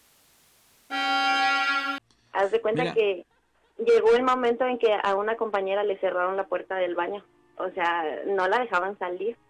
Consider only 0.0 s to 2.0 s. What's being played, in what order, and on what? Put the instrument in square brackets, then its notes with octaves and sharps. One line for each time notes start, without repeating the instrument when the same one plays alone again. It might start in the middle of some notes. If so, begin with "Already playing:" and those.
[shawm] C#4 [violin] G5